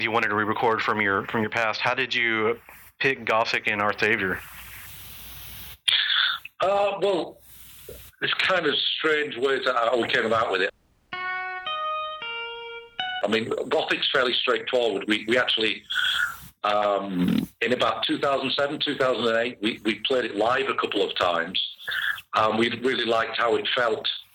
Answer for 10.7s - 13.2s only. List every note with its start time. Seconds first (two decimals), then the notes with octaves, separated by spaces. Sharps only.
11.13 F#4
11.66 D#5
12.22 A#4
13.00 F#5